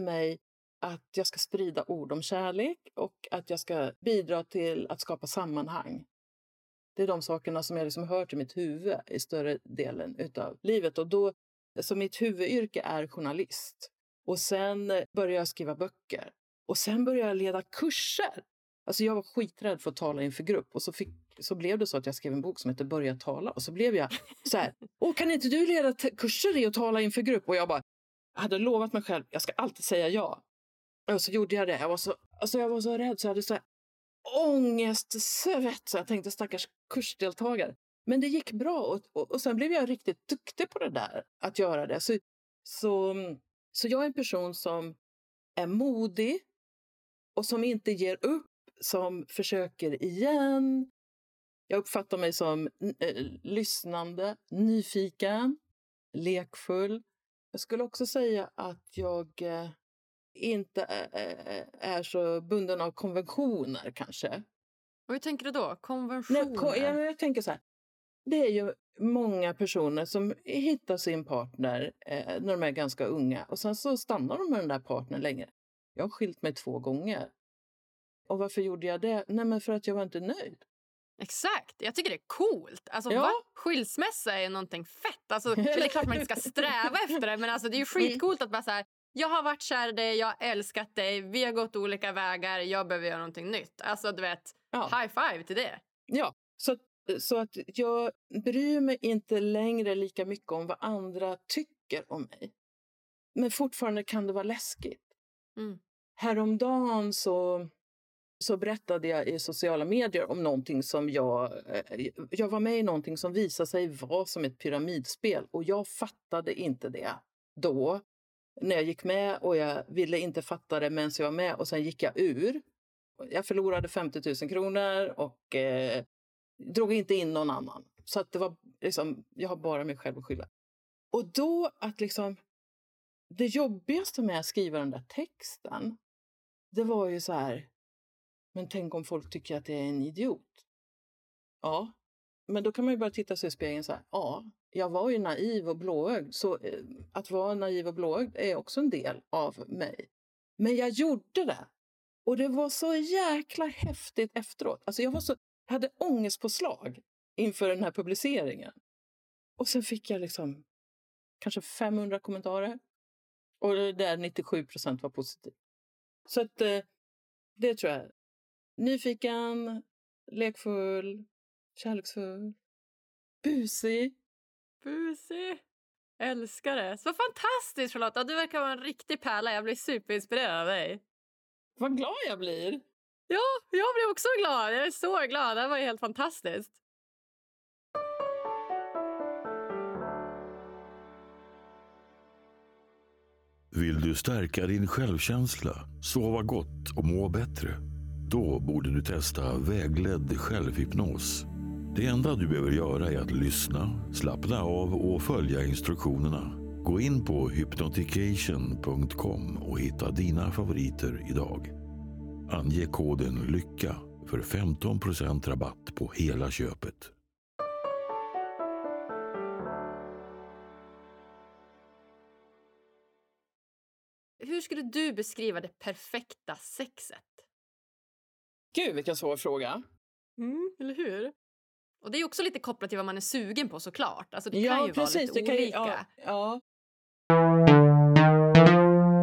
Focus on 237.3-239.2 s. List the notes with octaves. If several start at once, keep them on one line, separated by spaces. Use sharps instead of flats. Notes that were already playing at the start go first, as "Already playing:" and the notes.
Already playing: E3
D3
D#3
E3
F3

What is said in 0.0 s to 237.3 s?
mig att jag ska sprida ord om kärlek och att jag ska bidra till att skapa sammanhang. Det är de sakerna som jag liksom hör till mitt huvud i större delen av livet. Och då, så mitt huvudyrke är journalist. Och sen eh, började jag skriva böcker. Och sen började jag leda kurser. Alltså jag var skiträdd för att tala inför grupp och så, fick, så blev det så att jag skrev en bok som heter Börja tala och så blev jag så här, Åh, kan inte du leda kurser i att tala inför grupp? Och jag bara, jag hade lovat mig själv, jag ska alltid säga ja. Och så gjorde jag det. Jag var så, alltså jag var så rädd så jag hade så här ångestsvett. Så jag tänkte stackars kursdeltagare. Men det gick bra och, och, och sen blev jag riktigt duktig på det där, att göra det. Så, så, så jag är en person som är modig och som inte ger upp, som försöker igen. Jag uppfattar mig som äh, lyssnande, nyfiken, lekfull. Jag skulle också säga att jag äh, inte är, är så bunden av konventioner kanske. Och hur tänker du då? Konventioner? Nej, kon jag, jag tänker så här. Det är ju många personer som hittar sin partner eh, när de är ganska unga och sen så stannar de med den där partnern länge. Jag har skilt mig två gånger. Och varför gjorde jag det? Nej, men för att jag var inte nöjd. Exakt! Jag tycker det är coolt. Alltså, ja. va? Skilsmässa är någonting fett. Alltså, det är klart man inte ska sträva efter det men alltså, det är ju skitcoolt att bara så här, jag har varit kär i dig, jag har älskat dig, vi har gått olika vägar, jag behöver göra någonting nytt. Alltså du vet, ja. high five till det. Ja, så, så att jag bryr mig inte längre lika mycket om vad andra tycker om mig. Men fortfarande kan det vara läskigt. Mm. Häromdagen så, så berättade jag i sociala medier om någonting som jag... Eh, jag var med i någonting som visade sig vara som ett pyramidspel och jag fattade inte det då när jag gick med och jag ville inte fatta det medan jag var med och sen gick jag ur. Jag förlorade 50 000 kronor och eh, drog inte in någon annan. Så att det var liksom, jag har bara mig själv att skylla. Och då att liksom, det jobbigaste med att skriva den där texten, det var ju så här, men tänk om folk tycker att jag är en idiot. Ja, men då kan man ju bara titta sig i spegeln så här, ja, jag var ju naiv och blåögd, så eh, att vara naiv och blåögd är också en del av mig. Men jag gjorde det. Och det var så jäkla häftigt efteråt. Alltså jag, var så, Jag hade ångestpåslag inför den här publiceringen. Och sen fick jag liksom kanske 500 kommentarer. Och det där 97 procent var positivt. Så att eh, det tror jag. Nyfiken, lekfull, kärleksfull, busig. Busig. Älskar det. Så fantastiskt Charlotta! Du verkar vara en riktig pärla. Jag blir superinspirerad av dig. Vad glad jag blir! Ja, jag blir också glad. Jag är så glad. Det här var ju helt fantastiskt. Vill du stärka din självkänsla, sova gott och må bättre? Då borde du testa vägledd självhypnos. Det enda du behöver göra är att lyssna, slappna av och följa instruktionerna. Gå in på hypnotication.com och hitta dina favoriter idag. Ange koden LYCKA för 15% rabatt på hela köpet. Hur skulle du beskriva det perfekta sexet? Gud, vilken svår fråga. Mm, eller hur? Och Det är också lite kopplat till vad man är sugen på såklart. Alltså, det ja, kan ju precis. vara lite det kan olika. ju, ja, ja.